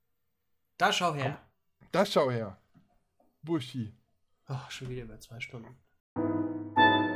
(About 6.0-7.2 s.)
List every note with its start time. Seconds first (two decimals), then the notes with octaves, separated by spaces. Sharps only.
6.16 G#2 E3 B3 E4
6.76 G#2 F#3 B3 E4 G#4 A5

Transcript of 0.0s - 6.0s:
Da schau her. Da schau her. Buschi. Ach, schon wieder über zwei Stunden.